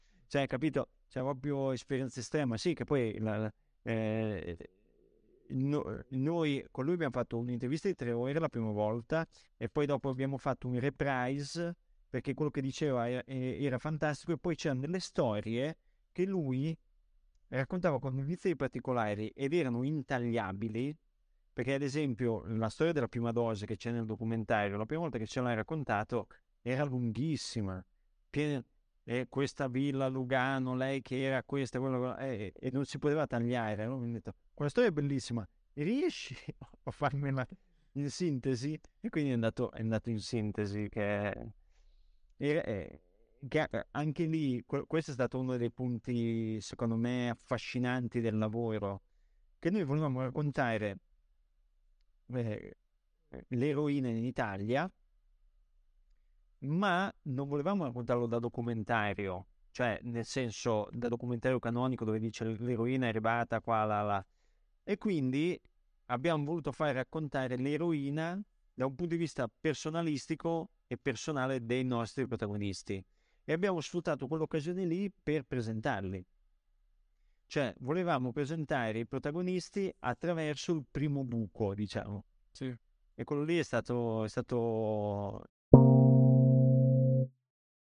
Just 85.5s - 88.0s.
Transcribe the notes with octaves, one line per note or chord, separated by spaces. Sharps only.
C3 A#3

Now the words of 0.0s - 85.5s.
Cioè, capito? C'è proprio esperienza estrema, sì, che poi la, eh, no, noi con lui abbiamo fatto un'intervista di tre ore la prima volta e poi dopo abbiamo fatto un reprise perché quello che diceva era, era fantastico e poi c'erano delle storie che lui raccontava con notizie particolari ed erano intagliabili perché ad esempio la storia della prima dose che c'è nel documentario, la prima volta che ce l'hai raccontato era lunghissima, piena, eh, questa villa Lugano, lei che era questa, quello, eh, e non si poteva tagliare. No? Detto, quella storia è bellissima, riesci a farmela in sintesi? E quindi è andato, è andato in sintesi che... Era, eh, anche lì, questo è stato uno dei punti, secondo me, affascinanti del lavoro, che noi volevamo raccontare eh, l'eroina in Italia, ma non volevamo raccontarlo da documentario, cioè nel senso da documentario canonico dove dice l'eroina è arrivata qua, là, là. E quindi abbiamo voluto fare raccontare l'eroina da un punto di vista personalistico e personale dei nostri protagonisti e abbiamo sfruttato quell'occasione lì per presentarli. Cioè, volevamo presentare i protagonisti attraverso il primo buco, diciamo. Sì. E quello lì è stato, è stato